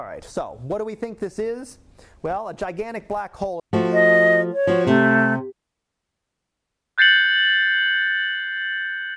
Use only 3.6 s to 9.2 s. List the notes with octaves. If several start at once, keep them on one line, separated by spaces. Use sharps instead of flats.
F3 A3 F#4
D#5
C#5
F3 F#4
C3 A3
F#6 G6 A6 C7 C#7 F#7